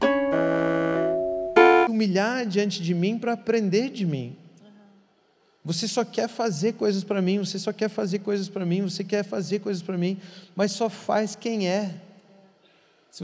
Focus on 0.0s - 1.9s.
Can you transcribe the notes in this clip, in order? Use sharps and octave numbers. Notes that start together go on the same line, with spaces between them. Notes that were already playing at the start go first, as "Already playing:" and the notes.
C#4 D4 C#5 B5
E3 D#5
F#4 E5
F4 A4 F#5 B5 D7